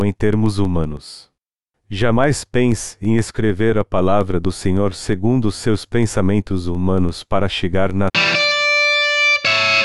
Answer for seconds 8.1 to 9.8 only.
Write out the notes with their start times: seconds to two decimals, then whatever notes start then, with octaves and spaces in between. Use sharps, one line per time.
8.15 E3 G3
8.35 D5
9.45 C#5 E5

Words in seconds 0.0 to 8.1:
em termos humanos. Jamais pense em escrever a palavra do Senhor segundo seus pensamentos humanos para chegar na